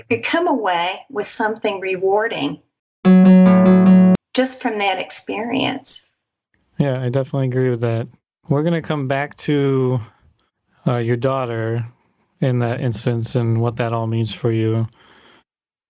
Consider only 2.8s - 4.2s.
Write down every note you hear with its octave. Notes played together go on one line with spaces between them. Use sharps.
F#3
F#3
A2
F#3
F#3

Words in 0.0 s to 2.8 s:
you come away with something rewarding